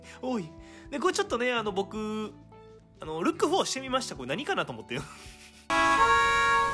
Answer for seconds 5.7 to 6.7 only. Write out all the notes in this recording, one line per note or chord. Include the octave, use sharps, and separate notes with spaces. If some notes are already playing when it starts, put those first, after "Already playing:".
Already playing: C#4 E4
A#4 C#5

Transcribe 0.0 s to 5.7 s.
多い。で、これちょっとね、あの、僕、あの、ルック4してみました。これ何かなと思ってよ。